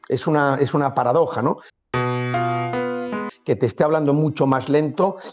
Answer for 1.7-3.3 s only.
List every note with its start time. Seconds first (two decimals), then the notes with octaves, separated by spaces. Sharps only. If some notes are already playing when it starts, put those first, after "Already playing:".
1.94 B2
2.34 F4
2.73 B3
3.12 G#3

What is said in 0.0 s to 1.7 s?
Es una, es una paradoja, ¿no?